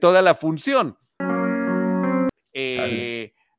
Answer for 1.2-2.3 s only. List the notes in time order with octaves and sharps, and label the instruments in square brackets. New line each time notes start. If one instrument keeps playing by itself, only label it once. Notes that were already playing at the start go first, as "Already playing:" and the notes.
Already playing: [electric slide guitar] F#3 C#4
A#3
F#3
C4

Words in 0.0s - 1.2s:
toda la función.